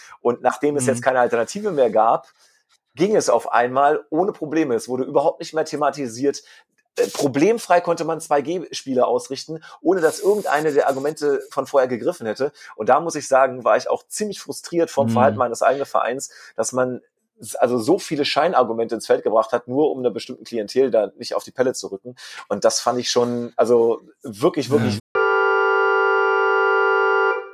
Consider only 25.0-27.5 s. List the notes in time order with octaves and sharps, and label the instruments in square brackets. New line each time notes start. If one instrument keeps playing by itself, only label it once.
[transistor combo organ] G4 A4 B4 D6 F6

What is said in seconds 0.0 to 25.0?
Und nachdem es Mhm. jetzt keine Alternative mehr gab, ging es auf einmal ohne Probleme. Es wurde überhaupt nicht mehr thematisiert. Äh, Problemfrei konnte man 2G-Spiele ausrichten, ohne dass irgendeine der Argumente von vorher gegriffen hätte. Und da muss ich sagen, war ich auch ziemlich frustriert vom Mhm. Verhalten meines eigenen Vereins, dass man also so viele Scheinargumente ins Feld gebracht hat, nur um einer bestimmten Klientel da nicht auf die Pelle zu rücken. Und das fand ich schon, also wirklich, wirklich, Ja.